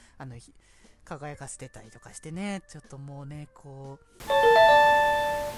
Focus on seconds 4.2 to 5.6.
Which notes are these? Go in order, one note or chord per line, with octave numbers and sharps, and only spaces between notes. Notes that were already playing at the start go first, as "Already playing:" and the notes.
C#5 A5
A#4
E5
D5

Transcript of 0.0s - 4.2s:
あの、輝かせてたりとかしてね、ちょっともうね、こ